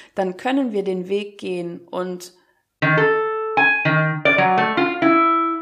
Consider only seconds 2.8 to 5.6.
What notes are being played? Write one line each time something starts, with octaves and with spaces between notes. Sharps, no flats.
D#3
A4
G#5
D#3
D5
F#3
A3
F4
E4